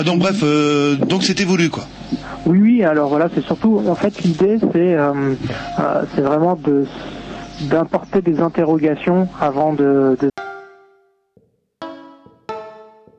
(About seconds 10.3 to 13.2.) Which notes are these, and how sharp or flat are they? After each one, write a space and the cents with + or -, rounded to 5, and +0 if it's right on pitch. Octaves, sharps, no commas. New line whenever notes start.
G4 +0 F5 +0
C#4 +0 E4 -20
A3 -30 A4 -10